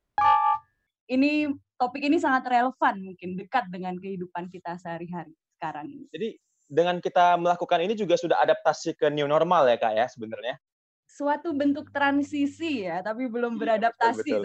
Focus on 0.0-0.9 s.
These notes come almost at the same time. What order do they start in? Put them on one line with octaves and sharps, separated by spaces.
G#5 D6 A5